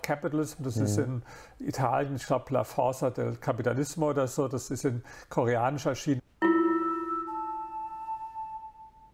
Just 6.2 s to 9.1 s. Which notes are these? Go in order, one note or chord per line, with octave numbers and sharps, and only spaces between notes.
E4 F4 E6
A5